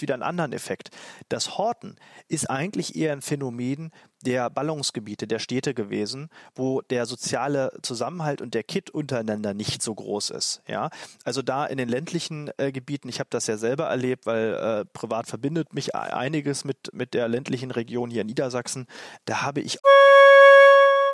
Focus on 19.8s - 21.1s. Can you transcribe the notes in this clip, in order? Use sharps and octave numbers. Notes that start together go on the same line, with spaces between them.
C#5 C#6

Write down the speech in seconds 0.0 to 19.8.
wieder einen anderen Effekt. Das Horten ist eigentlich eher ein Phänomen der Ballungsgebiete, der Städte gewesen, wo der soziale Zusammenhalt und der Kit untereinander nicht so groß ist. Ja, also da in den ländlichen äh, Gebieten, ich habe das ja selber erlebt, weil äh, privat verbindet mich einiges mit mit der ländlichen Region hier in Niedersachsen. Da habe ich